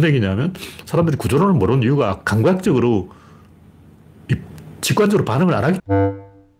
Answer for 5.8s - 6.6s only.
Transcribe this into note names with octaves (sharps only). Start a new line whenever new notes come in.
G2